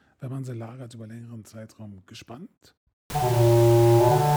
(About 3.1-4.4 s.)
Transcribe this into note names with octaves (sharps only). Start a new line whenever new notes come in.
D3
B2
A#2
B2
D3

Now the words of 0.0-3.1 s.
wenn man sie lagert über längeren Zeitraum gespannt